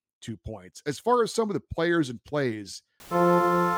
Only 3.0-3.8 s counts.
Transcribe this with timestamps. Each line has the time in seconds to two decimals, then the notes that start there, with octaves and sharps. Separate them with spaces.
3.11 F3 F4 A4
3.41 F3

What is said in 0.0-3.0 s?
two points. As far as some of the players and plays